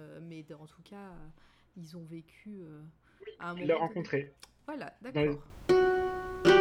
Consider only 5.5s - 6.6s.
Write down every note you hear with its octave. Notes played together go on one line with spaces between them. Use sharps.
F#4
G3 F#4 G4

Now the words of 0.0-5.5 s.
mais en tout cas, ils ont vécu euh, à un Il l'a rencontré. Voilà, Dans les, d'accord.